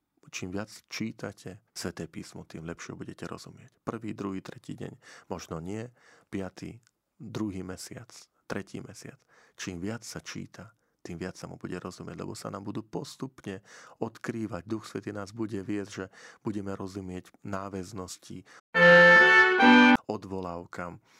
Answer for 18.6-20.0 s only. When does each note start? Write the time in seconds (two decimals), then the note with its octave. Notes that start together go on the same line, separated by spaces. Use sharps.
18.76 F3 A4
19.19 F#4
19.59 B3 D4 G5